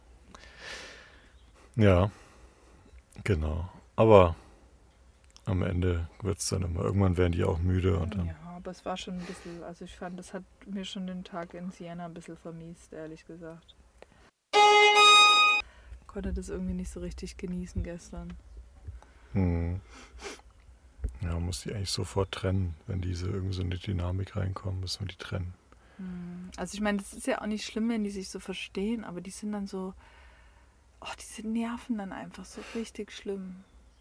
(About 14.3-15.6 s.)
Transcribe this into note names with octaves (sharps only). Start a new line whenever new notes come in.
G#4
D#6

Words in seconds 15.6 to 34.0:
Konnte das irgendwie nicht so richtig genießen gestern. Hm. Ja, man muss die eigentlich sofort trennen. Wenn diese irgendwie so eine Dynamik reinkommen, müssen wir die trennen. Hm, Also ich meine, es ist ja auch nicht schlimm, wenn die sich so verstehen, aber die sind dann so, oh, diese nerven dann einfach so richtig schlimm.